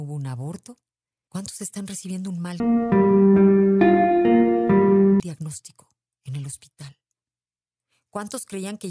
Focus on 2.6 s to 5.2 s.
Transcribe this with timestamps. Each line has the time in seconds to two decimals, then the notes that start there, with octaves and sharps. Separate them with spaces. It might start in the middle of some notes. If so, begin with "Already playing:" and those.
Already playing: A#3
2.92 G3
3.36 G3
3.81 F4
4.25 A#3
4.69 G3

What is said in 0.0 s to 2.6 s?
hubo un aborto? ¿Cuántos están recibiendo un mal